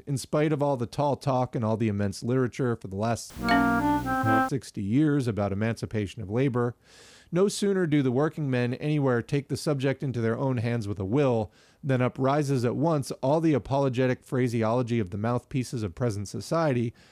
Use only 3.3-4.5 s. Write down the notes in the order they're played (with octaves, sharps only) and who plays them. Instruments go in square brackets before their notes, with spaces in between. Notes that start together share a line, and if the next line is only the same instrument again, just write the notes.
[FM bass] B1 [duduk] A#3
[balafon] C#4 F5
[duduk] D4
C4
[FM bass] A2 [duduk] C4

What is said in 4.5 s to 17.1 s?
60 years about emancipation of labor, no sooner do the working men anywhere take the subject into their own hands with a will than uprises at once all the apologetic phraseology of the mouthpieces of present society